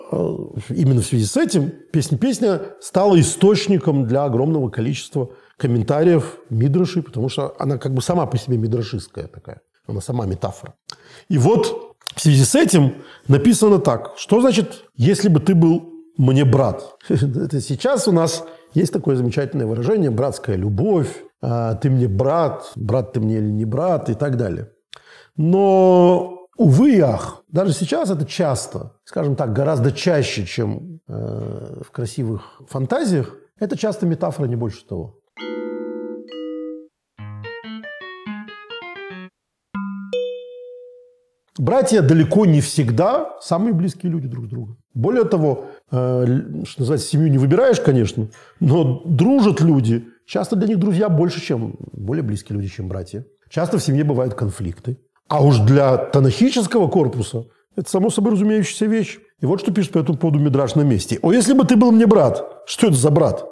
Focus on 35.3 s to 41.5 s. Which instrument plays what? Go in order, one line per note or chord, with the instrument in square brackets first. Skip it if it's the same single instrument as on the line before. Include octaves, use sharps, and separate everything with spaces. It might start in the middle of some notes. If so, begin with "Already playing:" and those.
[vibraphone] A3 A#3 D#4 F4 F#4 B4
D#4 B4
[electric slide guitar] G#2
A#4
A3
D5
F#4
G#3
G#4
A#4
F4
G4
F#3
[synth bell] G3
B4